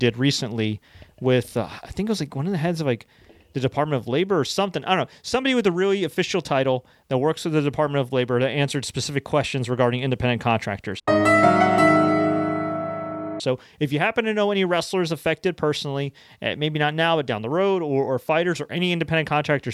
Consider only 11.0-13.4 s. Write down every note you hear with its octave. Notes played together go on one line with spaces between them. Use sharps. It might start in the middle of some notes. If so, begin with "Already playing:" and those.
G#2 D#5
E5
F#3 F5
F#5
D#3 E5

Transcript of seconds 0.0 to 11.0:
did recently with uh, I think it was like one of the heads of like the Department of Labor or something. I don't know. Somebody with a really official title that works with the Department of Labor that answered specific questions regarding independent contractors.